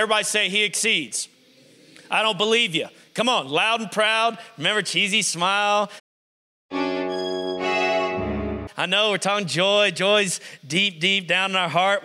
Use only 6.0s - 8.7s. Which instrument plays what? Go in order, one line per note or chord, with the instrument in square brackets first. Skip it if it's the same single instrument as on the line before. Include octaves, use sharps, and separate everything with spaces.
[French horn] F#2 [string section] C#4 D4
[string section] G#6
F#4 G#4 E5
D2 G#2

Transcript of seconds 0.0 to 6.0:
Everybody say, He exceeds. I don't believe you. Come on, loud and proud. Remember cheesy smile.